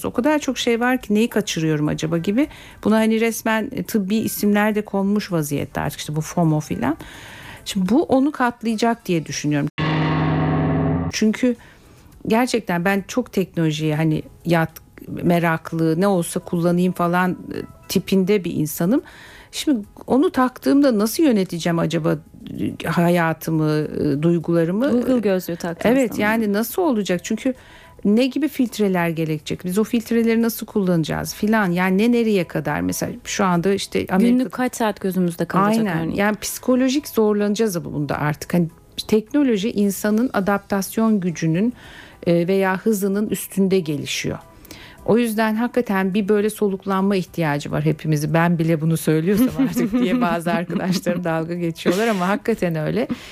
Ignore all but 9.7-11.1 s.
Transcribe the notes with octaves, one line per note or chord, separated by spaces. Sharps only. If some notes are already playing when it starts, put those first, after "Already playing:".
F2 D#3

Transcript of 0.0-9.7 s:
O kadar çok şey var ki neyi kaçırıyorum acaba gibi. Buna hani resmen tıbbi isimler de konmuş vaziyette artık işte bu FOMO filan. Şimdi bu onu katlayacak diye düşünüyorum.